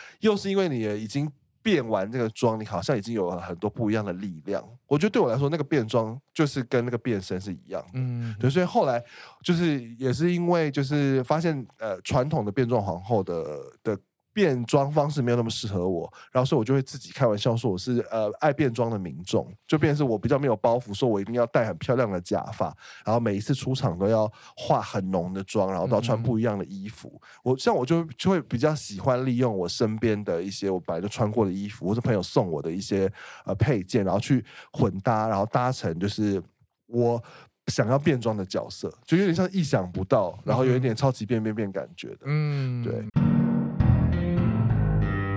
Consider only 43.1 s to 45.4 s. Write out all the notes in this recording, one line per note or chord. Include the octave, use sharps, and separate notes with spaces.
D3 F#3 A#3
E2 B2 G#3
F3
A2 C3
G#1
G2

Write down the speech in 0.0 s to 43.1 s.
又是因为你已经变完这个妆，你好像已经有了很多不一样的力量。我觉得对我来说，那个变装就是跟那个变身是一样的。嗯，对，所以后来就是也是因为就是发现呃传统的变装皇后的的。变装方式没有那么适合我，然后所以我就会自己开玩笑说我是呃爱变装的民众，就变是我比较没有包袱，说我一定要戴很漂亮的假发，然后每一次出场都要化很浓的妆，然后都要穿不一样的衣服。我像我就就会比较喜欢利用我身边的一些我本来就穿过的衣服，或者朋友送我的一些呃配件，然后去混搭，然后搭成就是我。想要变装的角色，就有点像意想不到，然后有一点超级变变变感觉的，嗯，对。